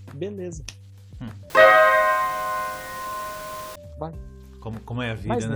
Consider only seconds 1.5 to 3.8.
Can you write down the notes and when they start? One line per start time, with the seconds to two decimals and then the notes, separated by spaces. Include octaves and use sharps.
1.55 C5 D#5 F#5